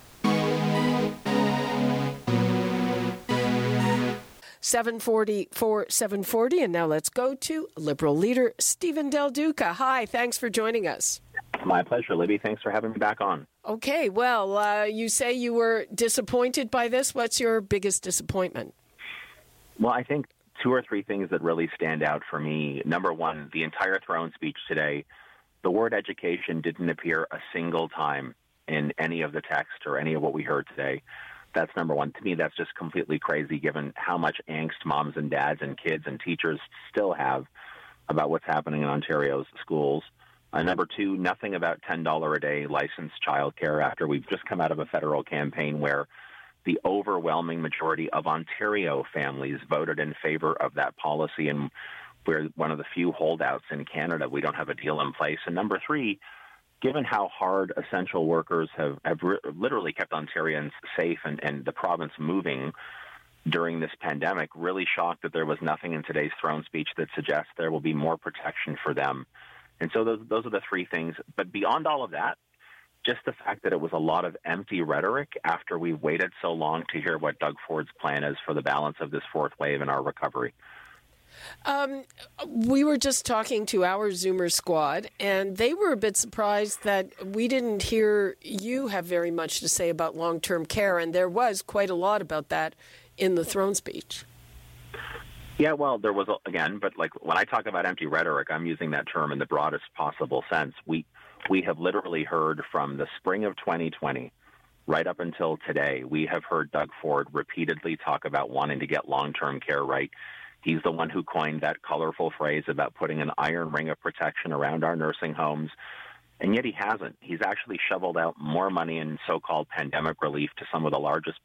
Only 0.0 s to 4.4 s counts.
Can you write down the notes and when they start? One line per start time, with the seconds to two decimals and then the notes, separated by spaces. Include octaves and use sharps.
0.24 D#3 G#3 B3 C#6
0.75 B5
1.25 C#3 G#3 B3 A#5
2.27 A#2 F#3 B3
3.29 B2 G#3 B3 B5
3.80 A#5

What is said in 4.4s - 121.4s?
740 4740. And now let's go to Liberal leader Steven Del Duca. Hi, thanks for joining us. My pleasure, Libby. Thanks for having me back on. Okay, well, uh, you say you were disappointed by this. What's your biggest disappointment? Well, I think two or three things that really stand out for me. Number one, the entire throne speech today, the word education didn't appear a single time in any of the text or any of what we heard today. That's number one. To me, that's just completely crazy given how much angst moms and dads and kids and teachers still have about what's happening in Ontario's schools. Uh, number two, nothing about $10 a day licensed childcare after we've just come out of a federal campaign where the overwhelming majority of Ontario families voted in favor of that policy and we're one of the few holdouts in Canada. We don't have a deal in place. And number three, given how hard essential workers have, have re- literally kept Ontarians safe and, and the province moving during this pandemic, really shocked that there was nothing in today's throne speech that suggests there will be more protection for them and so those those are the three things. But beyond all of that, just the fact that it was a lot of empty rhetoric after we waited so long to hear what Doug Ford's plan is for the balance of this fourth wave in our recovery. Um, we were just talking to our Zoomer squad, and they were a bit surprised that we didn't hear you have very much to say about long term care, and there was quite a lot about that in the throne speech. Yeah, well, there was again, but like when I talk about empty rhetoric, I'm using that term in the broadest possible sense. We we have literally heard from the spring of 2020 right up until today. We have heard Doug Ford repeatedly talk about wanting to get long-term care right. He's the one who coined that colorful phrase about putting an iron ring of protection around our nursing homes. And yet he hasn't. He's actually shoveled out more money in so-called pandemic relief to some of the largest